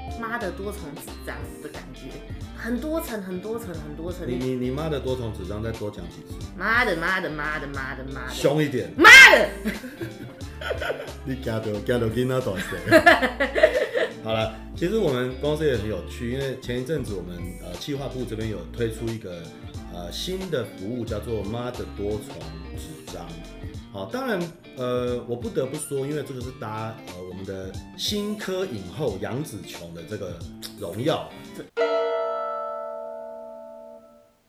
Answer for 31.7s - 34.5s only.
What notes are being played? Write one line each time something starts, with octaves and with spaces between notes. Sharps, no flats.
A#3 D4 E5